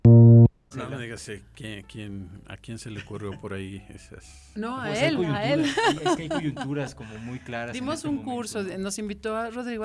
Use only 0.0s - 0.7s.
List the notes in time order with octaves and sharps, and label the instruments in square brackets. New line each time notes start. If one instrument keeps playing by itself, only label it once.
[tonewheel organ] A#2